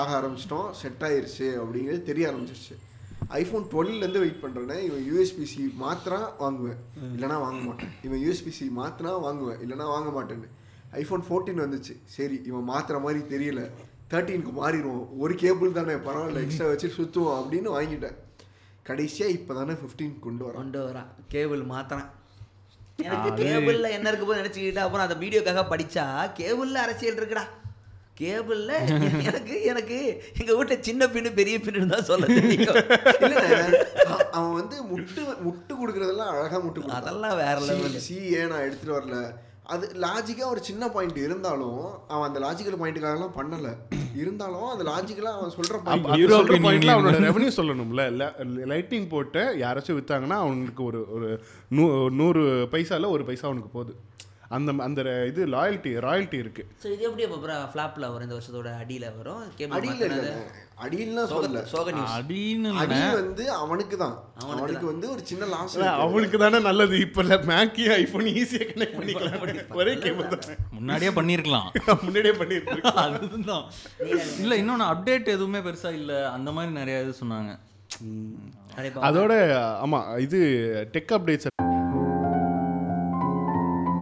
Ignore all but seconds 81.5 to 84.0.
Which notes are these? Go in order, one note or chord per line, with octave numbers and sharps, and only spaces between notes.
F2 G5
C#3 F3
F2 F5
F#5
F5
C#3 F3 E5
F2 F5
C6
C#3 F3 B5
A5
F2 A#5
F3 B5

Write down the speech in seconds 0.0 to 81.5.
ஆக ஆரம்பிச்சிட்டோம். செட் ஆயிருச்சு அப்படிங்கிறது தெரிய ஆரம்பிச்சிருச்சு. ஐஃபோன் டுவெல்லேருந்து வெயிட் பண்ணுறேனே இவன் யூஎஸ்பிசி மாத்திரா வாங்குவேன். இல்லைனா வாங்க மாட்டேன். இவன் யூஎஸ்பிசி மாத்திரா வாங்குவேன். இல்லைனா வாங்க மாட்டேன்னு. ஐஃபோன் ஃபோர்டீன் வந்துச்சு. சரி இவன் மாத்திர மாதிரி தெரியல. தேர்ட்டீனுக்கு மாறிடுவோம். ஒரு கேபிள் தானே பரவாயில்ல எக்ஸ்ட்ரா வச்சு சுற்றுவோம் அப்படின்னு வாங்கிட்டேன். கடைசியாக இப்போ தானே ஃபிஃப்டீன் கொண்டு வரோம் கொண்டு வரான். கேபிள் மாத்துறான். எனக்கு கேபிள்ல என்ன இருக்கு போது நினைச்சுக்கிட்டு அப்புறம் அந்த வீடியோக்காக படிச்சா கேபிள்ல அரசியல் இருக்குடா. கேபிள்ல எனக்கு எனக்கு எங்க வீட்டுல சின்ன பின்னு பெரிய பின்னு தான் சொல்ல தெரியும். அவன் வந்து முட்டு முட்டு கொடுக்கறதெல்லாம் அழகா முட்டு. அதெல்லாம் வேற level. சி ஏன் நான் எடுத்துட்டு வரல. அது லாஜிக்கா ஒரு சின்ன பாயிண்ட் இருந்தாலும் அவன் அந்த லாஜிக்கல் பாயிண்ட்டுக்காகலாம் பண்ணல. இருந்தாலும் அந்த லாஜிக்கலா அவன் சொல்ற European பாயிண்ட்ல. அவனோட ரெவன்யூ சொல்லணும்ல. லைட்டிங் போட்டு யாராச்சும் வித்தாங்கன்னா அவனுக்கு ஒரு ஒரு நூ நூறு பைசால ஒரு பைசா அவனுக்கு போகுது. அந்த அந்த இது லாயல்ட்டி ராயல்ட்டி இருக்கு. ஸோ இது எப்படி அப்போ ஃப்ளாப்ல வரும்? இந்த வருஷத்தோட அடியில வரும்? அடியில் இல்லை அடியில்லாம் சொல்லல. சோக அப்படின்னு அடி. வந்து அவனுக்கு தான். அவனுக்கு வந்து ஒரு சின்ன லாஸ் அவனுக்கு தானே நல்லது. இப்ப மேக்கி ஐபோன் ஈஸியா கனெக்ட் பண்ணிக்கலாம். ஒரே கேபிள் தானே. முன்னாடியே பண்ணியிருக்கலாம் முன்னாடியே பண்ணிருக்கேன் அதுதான். இல்ல இன்னொன்னு அப்டேட் எதுவுமே பெருசா இல்ல. அந்த மாதிரி நிறைய இது சொன்னாங்க. அதோட ஆமா இது டெக் அப்டேட்ஸ்